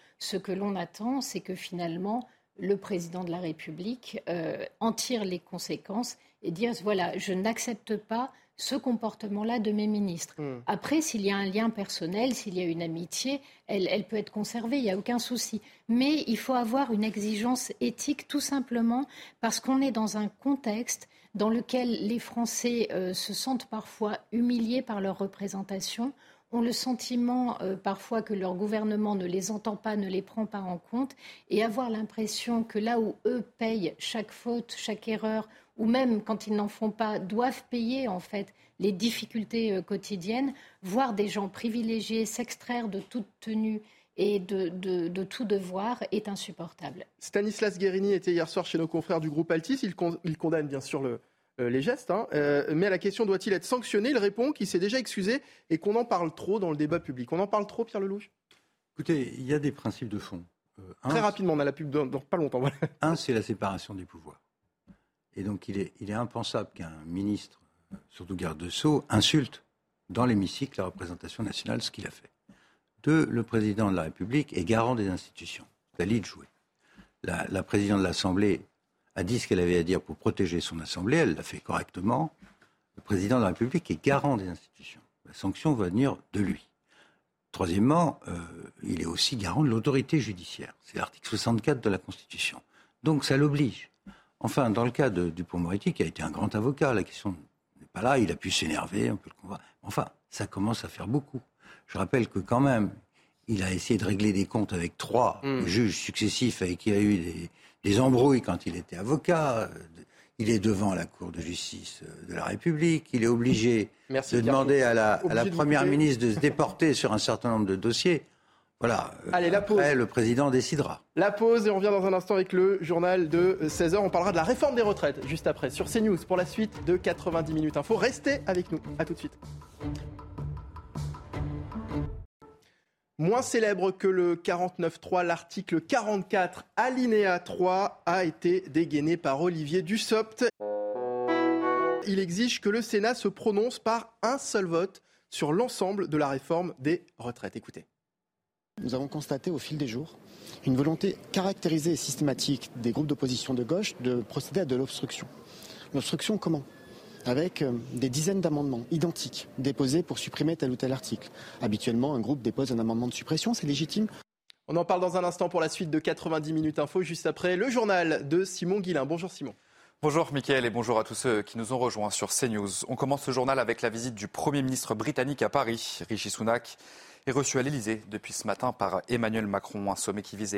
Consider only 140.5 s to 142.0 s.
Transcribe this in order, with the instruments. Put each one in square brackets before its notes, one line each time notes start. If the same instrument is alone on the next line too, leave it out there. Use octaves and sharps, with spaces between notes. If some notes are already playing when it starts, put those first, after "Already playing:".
[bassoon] G#2
B2
[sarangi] E4
[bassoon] B2 [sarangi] F#4
[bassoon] E3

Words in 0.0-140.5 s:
Ce que l'on attend, c'est que finalement, le président de la République euh, en tire les conséquences et dire voilà, je n'accepte pas ce comportement-là de mes ministres. Hmm. Après, s'il y a un lien personnel, s'il y a une amitié, elle, peut être conservée, il n'y a aucun souci. Mais il faut avoir une exigence éthique tout simplement parce qu'on est dans un contexte dans lequel les Français euh, se sentent parfois humiliés par leur représentation, ont le sentiment euh, parfois que leur gouvernement ne les entend pas, ne les prend pas en compte, et avoir l'impression que là où eux payent chaque faute, chaque erreur, ou même quand ils n'en font pas, doivent payer en fait les difficultés euh, quotidiennes, voir des gens privilégiés s'extraire de toute tenue et de, tout devoir est insupportable. Stanislas Guérini était hier soir chez nos confrères du groupe Altis. Il, condamne bien sûr le, euh, les gestes, hein. euh, mais à la question doit-il être sanctionné? Il répond qu'il s'est déjà excusé et qu'on en parle trop dans le débat public. On en parle trop, Pierre Lelouch? Écoutez, il y a des principes de fond. Très rapidement, on a la pub dans, pas longtemps. Un, c'est la séparation des pouvoirs. Et donc, il est, impensable qu'un ministre, surtout garde de Sceaux, insulte dans l'hémicycle la représentation nationale, ce qu'il a fait. Deux, le président de la République est garant des institutions. C'est à de jouer. La, la présidente de l'Assemblée a dit ce qu'elle avait à dire pour protéger son Assemblée, elle l'a fait correctement. Le président de la République est garant des institutions. La sanction va venir de lui. Troisièmement, euh, il est aussi garant de l'autorité judiciaire. C'est l'article 64 de la Constitution. Donc ça l'oblige. Enfin, dans le cas de Dupont-Moretti, qui a été un grand avocat, la question n'est pas là, il a pu s'énerver, on peut le comprendre. Enfin, ça commence à faire beaucoup. Je rappelle que quand même, il a essayé de régler des comptes avec trois hmm. juges successifs avec qui il a eu des, embrouilles quand il était avocat. Il est devant la Cour de justice de la République. Il est obligé de demander à la, à la Première ministre de se déporter sur un certain nombre de dossiers. Voilà. Allez, la pause. Le président décidera. La pause et on revient dans un instant avec le journal de 16h. On parlera de la réforme des retraites juste après sur CNews pour la suite de 90 minutes info. Restez avec nous. À tout de suite. Moins célèbre que le 49.3, l'article 44 alinéa 3 a été dégainé par Olivier Dussopt.